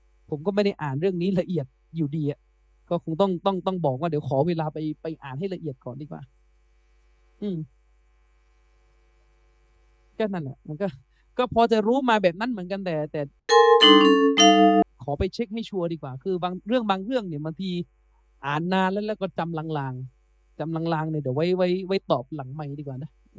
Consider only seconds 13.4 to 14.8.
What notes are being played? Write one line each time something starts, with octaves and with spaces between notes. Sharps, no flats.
A4 A#4 G#5 C6
G3 D4 D#4 A4 C6
C#4 A4
G3 D#4 A4 F5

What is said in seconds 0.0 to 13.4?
ผมก็ไม่ได้อ่านเรื่องนี้ละเอียดอยู่ดีอะก็คงต้องต้องต้องบอกว่าเดี๋ยวขอเวลาไปไปอ่านให้ละเอียดก่อนดีกว่าอืมก็นั่นแหละมันก็ก็พอจะรู้มาแบบนั้นเหมือนกันแต่ แต่